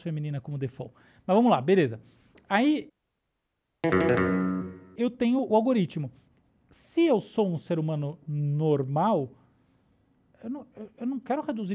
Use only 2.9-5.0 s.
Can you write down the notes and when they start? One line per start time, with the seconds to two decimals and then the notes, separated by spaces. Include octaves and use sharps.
3.84 E3
3.92 F#2
4.01 E3
4.09 B2
4.17 F#2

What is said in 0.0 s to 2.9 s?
feminina como default. Mas vamos lá, beleza. Aí